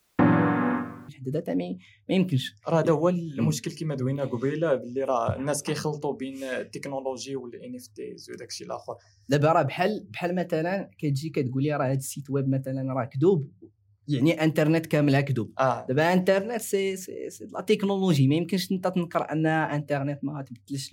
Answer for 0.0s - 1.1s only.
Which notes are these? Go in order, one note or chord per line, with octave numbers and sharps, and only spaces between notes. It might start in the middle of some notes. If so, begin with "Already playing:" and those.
G2 A#2 E3 F#3 B3